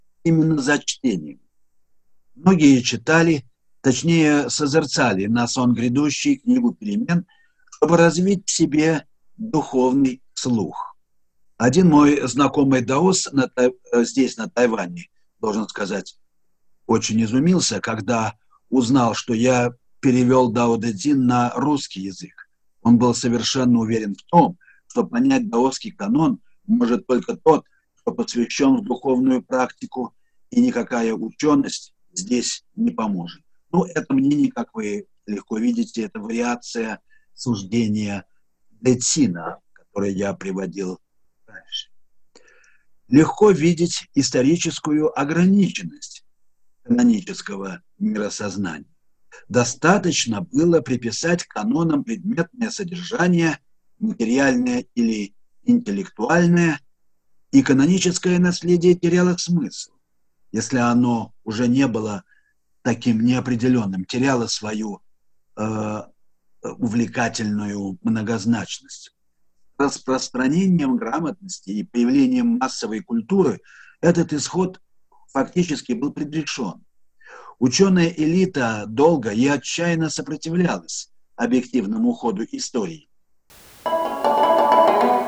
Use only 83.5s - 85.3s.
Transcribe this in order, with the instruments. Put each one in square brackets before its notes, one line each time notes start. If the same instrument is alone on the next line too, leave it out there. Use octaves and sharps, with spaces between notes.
[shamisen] E4
C#4
D4
D4
E4
D4
E4
G#3
B3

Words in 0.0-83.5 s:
именно за чтением. Многие читали, точнее созерцали на сон грядущий книгу перемен, чтобы развить в себе духовный слух. Один мой знакомый даос на, здесь, на Тайване, должен сказать, очень изумился, когда узнал, что я перевел Дао Дэ Цзин на русский язык. Он был совершенно уверен в том, что понять даосский канон может только тот, кто посвящен в духовную практику, и никакая ученость здесь не поможет. Ну, это мнение, как вы легко видите, это вариация суждения Децина, которое я приводил раньше. Легко видеть историческую ограниченность канонического миросознания. Достаточно было приписать канонам предметное содержание, материальное или интеллектуальное, и каноническое наследие теряло смысл, если оно уже не было таким неопределенным, теряло свою э, увлекательную многозначность. Распространением грамотности и появлением массовой культуры этот исход фактически был предрешен. Ученая элита долго и отчаянно сопротивлялась объективному ходу истории.